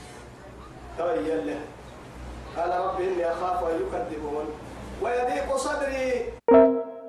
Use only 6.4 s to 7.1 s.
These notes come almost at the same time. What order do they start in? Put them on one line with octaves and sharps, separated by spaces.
A#4 C4 E5